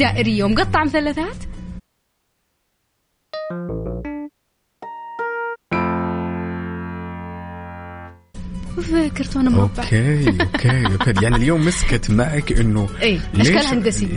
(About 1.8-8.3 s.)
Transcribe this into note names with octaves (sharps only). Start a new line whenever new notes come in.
D#5
F3
A1
A#1
D4
A#5
A#4
F2 F3 A3 B5 E6 D7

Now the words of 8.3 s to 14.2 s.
وفي كرتونه مربع. okay okay okay يعني اليوم مسكت معك إنه ليش- أشكال هندسية.